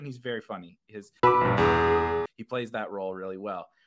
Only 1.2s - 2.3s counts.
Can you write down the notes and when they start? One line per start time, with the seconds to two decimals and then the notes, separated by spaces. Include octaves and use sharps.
1.23 B2 B4 D6 E6
1.41 A#1 G2
1.58 E2 G#4